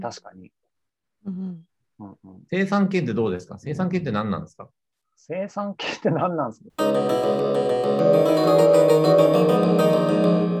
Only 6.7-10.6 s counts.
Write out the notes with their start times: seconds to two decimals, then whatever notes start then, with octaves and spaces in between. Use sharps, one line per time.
6.79 C#2 D#4
6.95 B2
7.09 B2 E4
7.24 C#2
7.39 C#2
7.55 B2
7.69 B2
7.84 C#2
7.99 E2
8.14 D#3
8.26 D#3 E4
8.37 F#4
8.44 E2 G#4
8.59 E2 A#4
8.74 D#3 B4
8.89 D#3 A#4
9.04 E2 F#4
9.19 D#3 C#4
9.34 A#1 A#3
9.49 G#2 B3
9.63 A#1
9.79 D#3 D#4
9.93 A#1
10.09 G#2
10.24 A#1